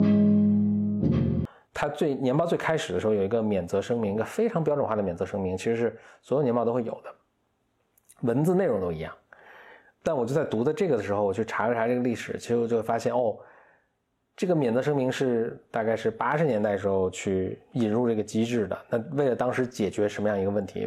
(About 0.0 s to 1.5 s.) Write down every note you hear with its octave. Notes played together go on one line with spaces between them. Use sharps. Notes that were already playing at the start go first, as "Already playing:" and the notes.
Already playing: G#2 E3 G#3 C#4
F1 D#2 D3 F3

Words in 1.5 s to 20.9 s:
他最年报最开始的时候有一个免责声明，一个非常标准化的免责声明，其实是所有年报都会有的，文字内容都一样。但我就在读的这个的时候，我去查了查这个历史，其实我就发现，哦，这个免责声明是大概是八十年代时候去引入这个机制的。那为了当时解决什么样一个问题？